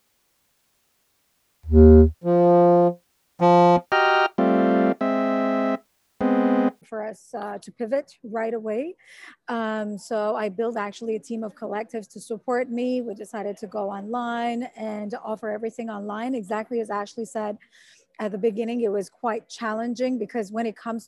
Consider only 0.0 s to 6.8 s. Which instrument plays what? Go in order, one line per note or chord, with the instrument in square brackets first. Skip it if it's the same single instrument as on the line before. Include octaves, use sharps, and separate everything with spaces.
[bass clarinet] D#2
[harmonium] F3
[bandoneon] F3
[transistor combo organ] F#4 G4 D#5 G5 A#5 F6
G3 A3 C4 F4
G#3 C4 E5
G#3 B3 C4